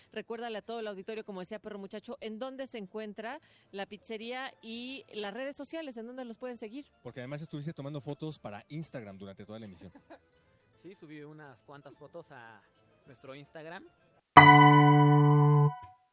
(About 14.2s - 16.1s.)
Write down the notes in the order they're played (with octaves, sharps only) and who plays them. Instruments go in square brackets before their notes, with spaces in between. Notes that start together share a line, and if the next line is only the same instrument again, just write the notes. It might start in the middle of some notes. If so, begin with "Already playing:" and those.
[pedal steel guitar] D3 [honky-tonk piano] F#5 B5 B6